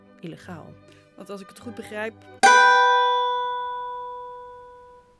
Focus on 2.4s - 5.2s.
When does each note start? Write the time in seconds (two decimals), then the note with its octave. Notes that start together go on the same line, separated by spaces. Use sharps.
2.43 B4 G5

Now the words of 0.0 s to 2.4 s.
illegaal? Want als ik het goed begrijp,